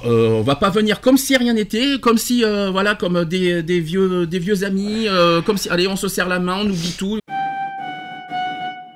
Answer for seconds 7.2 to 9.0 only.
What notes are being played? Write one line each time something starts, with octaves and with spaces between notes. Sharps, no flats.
G5
F#5
F#5